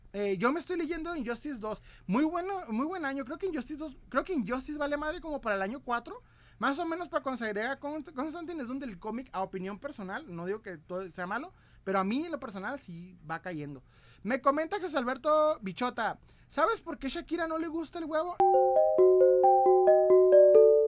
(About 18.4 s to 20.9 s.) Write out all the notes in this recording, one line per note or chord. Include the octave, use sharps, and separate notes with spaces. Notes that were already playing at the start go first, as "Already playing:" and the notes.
Already playing: F#4 G5
C5
D#5
F#4
C5
G5
F#4
D#5
F#4
D5
A4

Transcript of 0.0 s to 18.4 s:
Eh, yo me estoy leyendo Injustice 2. Muy bueno, muy buen año. Creo que Injustice 2, creo que Injustice vale madre como para el año 4. Más o menos para se agrega Constantine es donde el cómic, a opinión personal, no digo que todo sea malo, pero a mí en lo personal sí va cayendo. Me comenta José Alberto Bichota, ¿sabes por qué Shakira no le gusta el huevo?